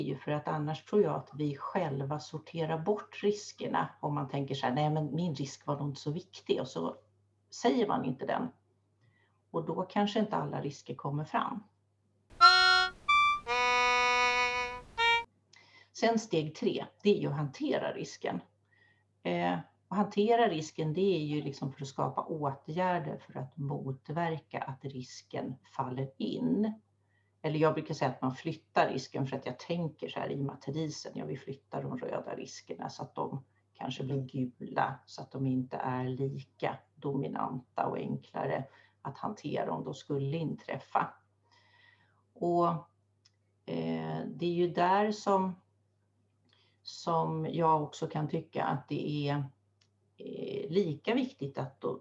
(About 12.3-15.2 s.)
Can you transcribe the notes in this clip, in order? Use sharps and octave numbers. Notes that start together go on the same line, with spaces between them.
F#4 F6
D6
B3
A#4